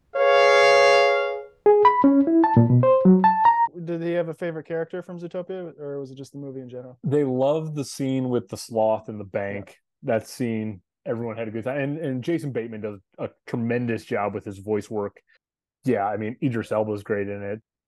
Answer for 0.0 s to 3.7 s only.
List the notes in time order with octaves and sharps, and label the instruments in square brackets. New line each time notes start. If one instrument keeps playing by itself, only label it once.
[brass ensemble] G#4 B4 C#5 F5
[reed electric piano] G#4
B5
C#4
E4
A5
A#2
B2
C5
F#3
A5
A#5